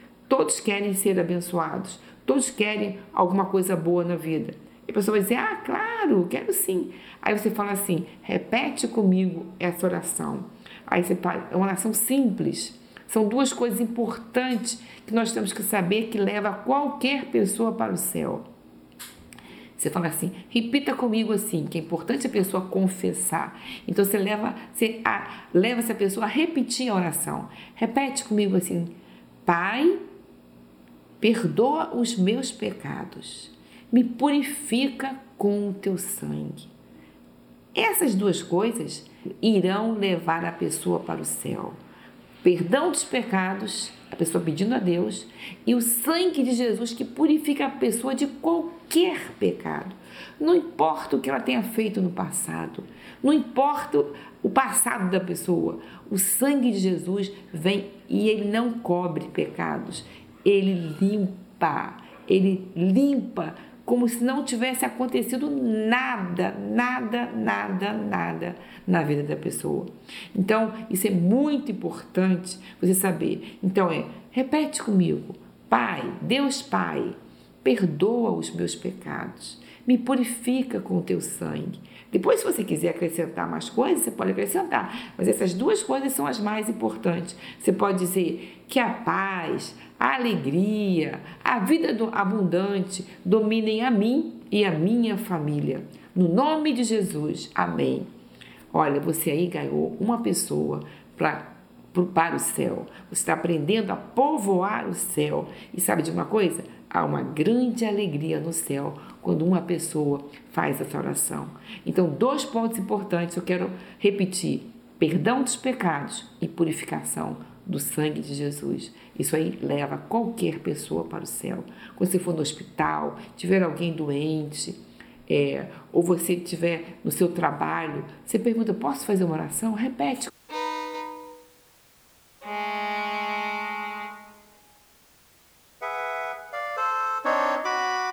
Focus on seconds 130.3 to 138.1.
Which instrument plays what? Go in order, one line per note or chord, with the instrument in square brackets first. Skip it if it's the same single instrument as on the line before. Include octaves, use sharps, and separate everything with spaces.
[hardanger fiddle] D#4 B4
G#3 A3
[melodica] G#4 B4 E5 F#5
D5 F5
A4 C5
C4 D4 D#4 C#5
F#4 B5 D6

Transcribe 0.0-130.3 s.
Todos querem ser abençoados. Todos querem alguma coisa boa na vida. E a pessoa vai dizer: Ah, claro, quero sim. Aí você fala assim: repete comigo essa oração. Aí você é uma oração simples. São duas coisas importantes que nós temos que saber que leva qualquer pessoa para o céu. Você fala assim, repita comigo assim, que é importante a pessoa confessar. Então você leva, você a, leva essa pessoa a repetir a oração. Repete comigo assim: Pai, perdoa os meus pecados me purifica com o teu sangue. Essas duas coisas irão levar a pessoa para o céu. Perdão dos pecados, a pessoa pedindo a Deus, e o sangue de Jesus que purifica a pessoa de qualquer pecado. Não importa o que ela tenha feito no passado, não importa o passado da pessoa, o sangue de Jesus vem e ele não cobre pecados, ele limpa, ele limpa como se não tivesse acontecido nada, nada, nada, nada na vida da pessoa. Então, isso é muito importante você saber. Então, é, repete comigo: Pai, Deus Pai, perdoa os meus pecados, me purifica com o teu sangue. Depois, se você quiser acrescentar mais coisas, você pode acrescentar, mas essas duas coisas são as mais importantes. Você pode dizer que a paz, a alegria, a vida abundante dominem a mim e a minha família. No nome de Jesus, amém. Olha, você aí ganhou uma pessoa para para o céu. Você está aprendendo a povoar o céu. E sabe de uma coisa? Há uma grande alegria no céu quando uma pessoa faz essa oração. Então, dois pontos importantes eu quero repetir: perdão dos pecados e purificação do sangue de Jesus. Isso aí leva qualquer pessoa para o céu. Quando você for no hospital, tiver alguém doente, é, ou você estiver no seu trabalho, você pergunta: posso fazer uma oração? Repete